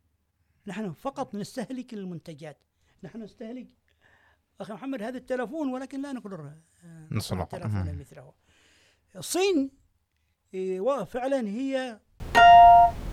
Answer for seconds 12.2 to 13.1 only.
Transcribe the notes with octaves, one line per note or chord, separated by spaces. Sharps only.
F5 A#5